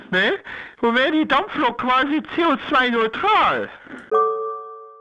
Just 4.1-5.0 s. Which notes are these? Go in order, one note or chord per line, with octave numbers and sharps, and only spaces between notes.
A4 C#5 F#5 D6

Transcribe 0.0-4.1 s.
Ne? Und wäre die Dampflok quasi CO2-neutral.